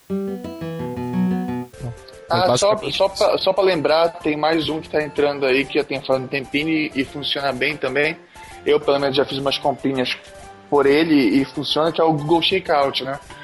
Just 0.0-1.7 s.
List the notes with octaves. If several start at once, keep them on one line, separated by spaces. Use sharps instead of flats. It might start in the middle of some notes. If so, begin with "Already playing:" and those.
G3
B3
E4
E3
B2
B2
F#3
B3
B2